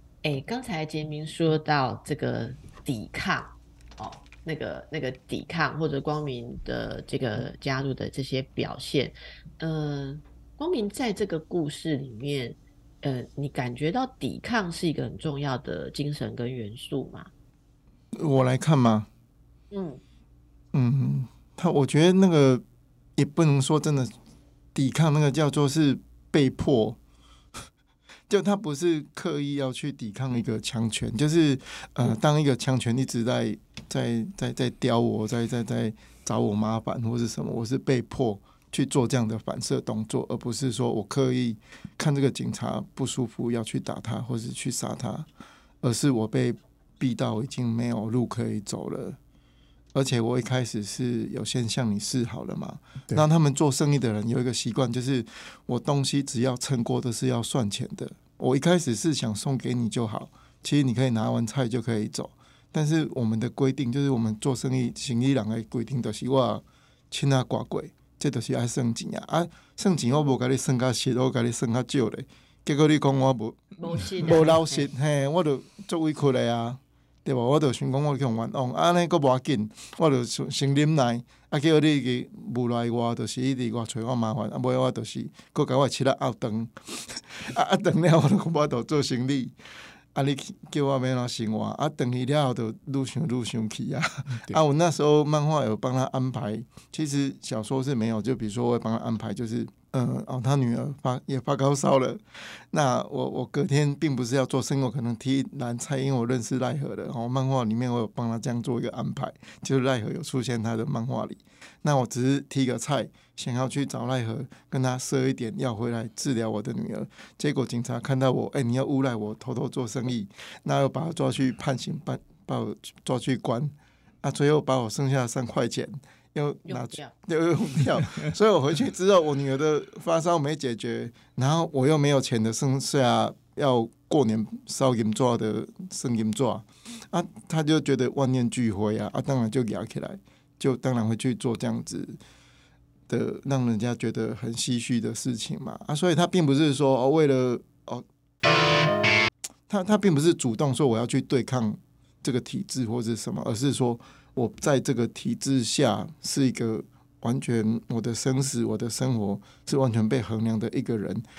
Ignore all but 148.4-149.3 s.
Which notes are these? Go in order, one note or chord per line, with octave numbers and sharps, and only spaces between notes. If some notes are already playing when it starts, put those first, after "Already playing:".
D#3 E3 F4 A4 B4 D5 E5 F#5
G#2 D#5
A2